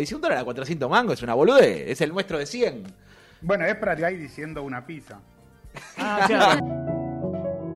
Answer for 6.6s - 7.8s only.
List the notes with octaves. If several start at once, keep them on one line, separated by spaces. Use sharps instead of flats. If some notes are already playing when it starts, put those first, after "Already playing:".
Already playing: E2 C#3 E3 F#5
E5
E2 C#3 E3 E5
F#2 E3 C#5
E5
C#5
E3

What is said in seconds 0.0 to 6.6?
Y si un dólar a 400 mangos es una boludez. Es el nuestro de 100. Bueno, es para ahí diciendo una pizza. Ah, claro.